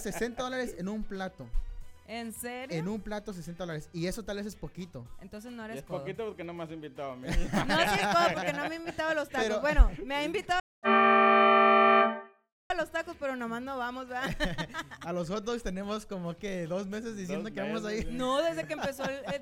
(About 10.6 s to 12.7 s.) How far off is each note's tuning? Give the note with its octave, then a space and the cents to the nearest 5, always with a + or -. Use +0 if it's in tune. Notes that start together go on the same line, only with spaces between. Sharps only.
A3 +35 G4 +0 D#5 -45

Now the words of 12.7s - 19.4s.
a los tacos, pero nomás no vamos, ¿verdad? A los hot dogs tenemos como que dos meses diciendo Dos que vamos a ir. No, desde que empezó, el- eh,